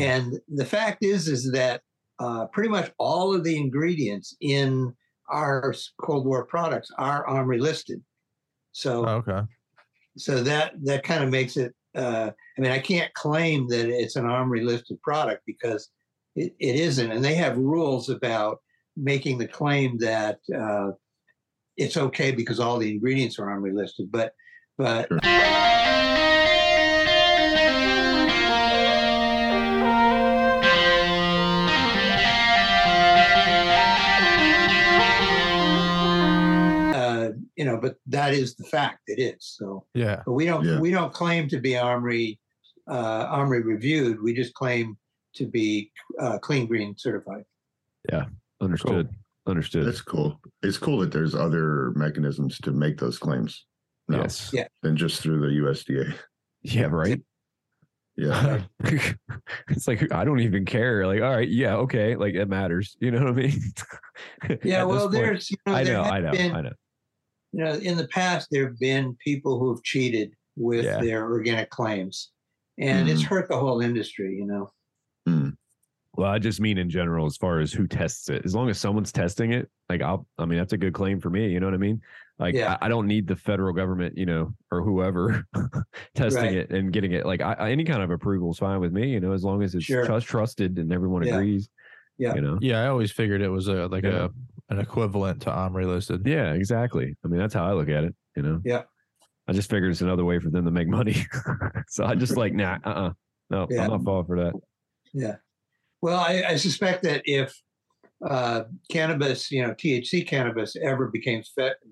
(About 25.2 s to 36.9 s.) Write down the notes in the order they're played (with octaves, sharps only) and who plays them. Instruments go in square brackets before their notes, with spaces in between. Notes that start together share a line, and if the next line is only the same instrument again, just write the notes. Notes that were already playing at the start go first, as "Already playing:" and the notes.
[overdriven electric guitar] G3 [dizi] F4
[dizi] D#5
[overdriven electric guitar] D#4
[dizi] F5
[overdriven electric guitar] A#3
[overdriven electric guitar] C4 [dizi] D#5
[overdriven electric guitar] D#4
F4
D#4
F4
D#4
D#4
C4
[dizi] G4
F4
D#4
[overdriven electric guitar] A#3 [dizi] F4
[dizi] A#4
D#5
C5
D#5
G4
C5
A#4
C5
[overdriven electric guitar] G3
F3
[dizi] C5
A#4
[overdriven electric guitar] D#4
C4
A#3
[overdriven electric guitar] G3 [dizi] C5
[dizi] F5
[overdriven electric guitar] G3
[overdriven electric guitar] A#3 [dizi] F5
[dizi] F5
[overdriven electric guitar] G3
F3
G3
G3
F3
A#3
[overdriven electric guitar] G3 [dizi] A#5
[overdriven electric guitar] A#3 [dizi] G5
[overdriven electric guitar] G3
[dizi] G4
F4
[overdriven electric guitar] G3 [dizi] D#4
[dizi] F4
[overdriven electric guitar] G3 [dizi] F4
[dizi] F4
[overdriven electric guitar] G3 [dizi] A#4
[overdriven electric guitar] G3 [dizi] G4
[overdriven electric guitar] F3
[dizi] F4
D#4
G4
F4
G4
F4
D#4